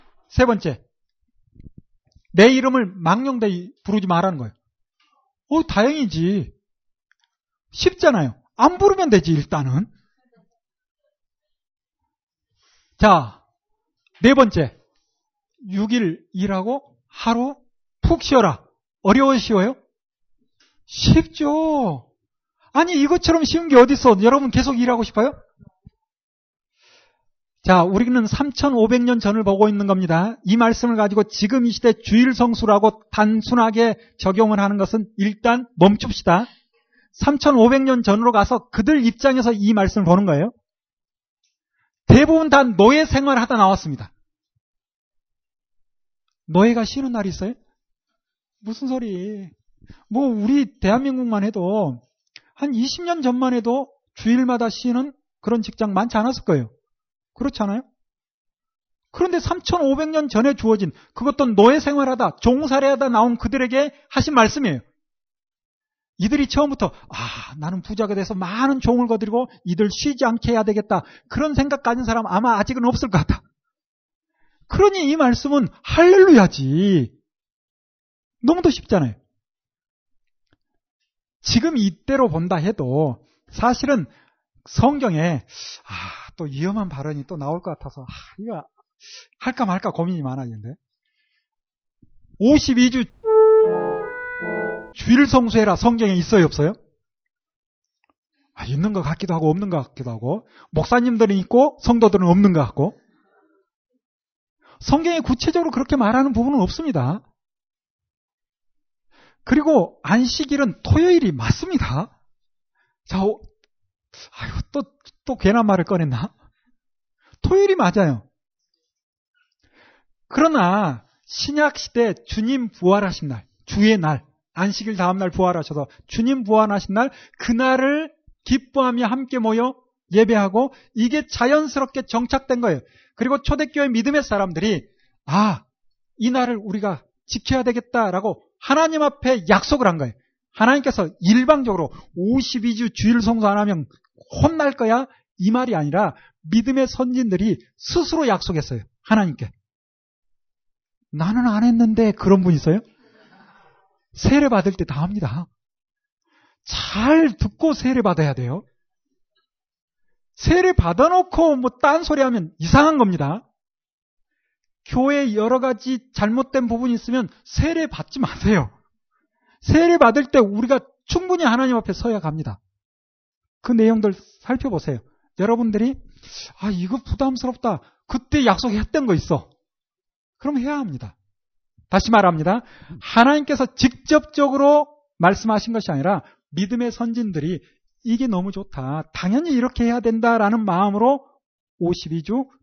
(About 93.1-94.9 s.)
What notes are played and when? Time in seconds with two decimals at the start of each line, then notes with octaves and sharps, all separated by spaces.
93.25 A4
93.63 D3 F3 G#3 G#4
94.02 B4
94.40 A2 F3 G#3